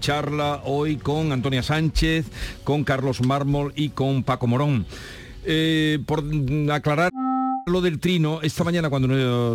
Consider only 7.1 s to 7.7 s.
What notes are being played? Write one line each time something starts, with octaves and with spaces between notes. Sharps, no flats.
C4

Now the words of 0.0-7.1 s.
charla hoy con Antonia Sánchez, con Carlos Mármol y con Paco Morón. Eh, por aclarar